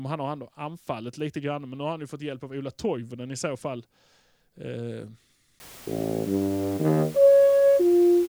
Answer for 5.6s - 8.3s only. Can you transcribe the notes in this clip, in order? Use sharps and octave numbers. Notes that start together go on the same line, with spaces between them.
A1
G2
D#2
C#5
F4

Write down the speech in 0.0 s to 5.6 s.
Han har hand om anfallet lite grann, men nu har han ju fått hjälp av Ola Toivonen i så fall. Eh,